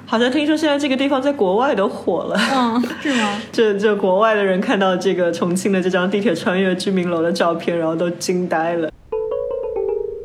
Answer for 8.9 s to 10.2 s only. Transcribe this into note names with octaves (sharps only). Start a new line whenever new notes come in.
A4 B4
B4 C#5
A#4 C5
A4 B4
G4 A4
G#4 A#4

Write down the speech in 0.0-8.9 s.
好像听说现在这个地方在国外都火了。嗯， 是吗？这这国外的人看到这个重庆的这张地铁穿越居民楼的照片，然后都惊呆了。